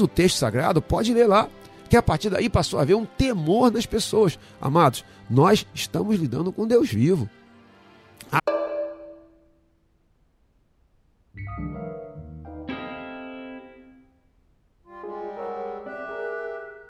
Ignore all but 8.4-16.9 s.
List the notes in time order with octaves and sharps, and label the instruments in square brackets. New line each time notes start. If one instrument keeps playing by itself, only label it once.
[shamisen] E4 D5
[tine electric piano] A1 D2 G2 B6 C#7
C2 F5 D#6 C#7
D3 E3 F#3 G#3 D4
A#4 B4 C#5 E5 F5
D#2 D#3
D#4 B4 D5 F5 G5
[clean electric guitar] C4 E4 G4 A4 D#5 F5
[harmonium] G3 F4 [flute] C6
[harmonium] G3 G#3 [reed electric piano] F4 G#4
[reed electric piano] A#4 C#5 F#5 [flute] E6
[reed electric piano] C4 D5 [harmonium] G4 E5 [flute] F#6
[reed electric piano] G#4 A#4